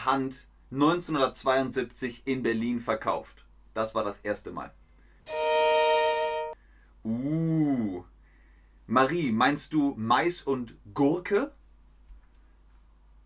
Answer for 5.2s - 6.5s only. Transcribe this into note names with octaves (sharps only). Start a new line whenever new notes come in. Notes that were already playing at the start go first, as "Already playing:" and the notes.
A#4 D#5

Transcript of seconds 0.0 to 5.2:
Hand 1972 in Berlin verkauft. Das war das erste Mal.